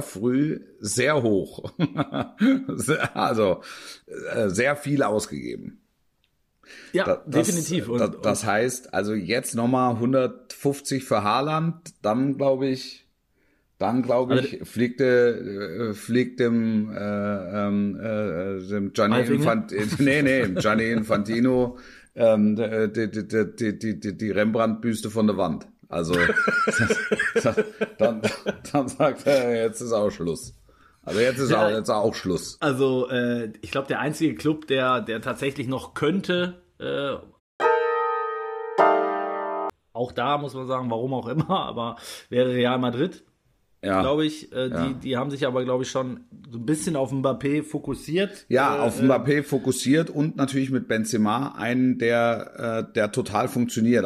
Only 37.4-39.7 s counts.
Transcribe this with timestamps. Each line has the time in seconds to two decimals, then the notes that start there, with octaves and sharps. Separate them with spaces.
37.60 A4 A#4 D#5 G5
38.78 G3 A3 D#4 F5